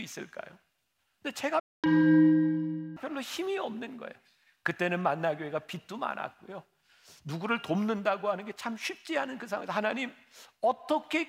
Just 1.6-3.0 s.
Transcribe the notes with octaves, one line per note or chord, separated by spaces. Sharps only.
E3 D#4